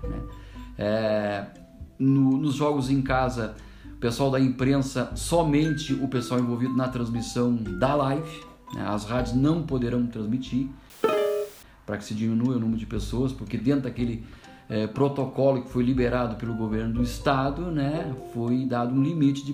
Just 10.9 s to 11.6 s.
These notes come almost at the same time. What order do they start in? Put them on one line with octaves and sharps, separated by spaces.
A4 D#5 G#4 D5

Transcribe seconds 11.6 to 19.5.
para que se diminua o número de pessoas, porque dentro daquele é, protocolo que foi liberado pelo governo do estado, né, foi dado um limite de